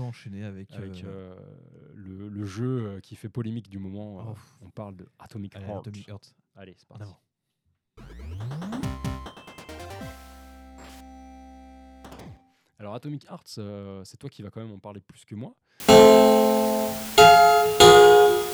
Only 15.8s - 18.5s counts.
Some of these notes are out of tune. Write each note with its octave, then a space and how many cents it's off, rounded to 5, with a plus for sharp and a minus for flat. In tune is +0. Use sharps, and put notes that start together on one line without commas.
A3 -15 C4 +0
G#4 +40 F5 +0
F4 +40 G#4 +0 B4 -45